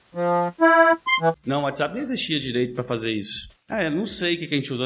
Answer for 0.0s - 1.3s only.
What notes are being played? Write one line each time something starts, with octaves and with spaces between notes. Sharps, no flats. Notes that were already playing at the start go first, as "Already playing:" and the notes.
F3
E4
C6
E3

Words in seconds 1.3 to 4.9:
Não, o WhatsApp nem existia direito para fazer isso. Ah, eu não sei o que, a gente usou.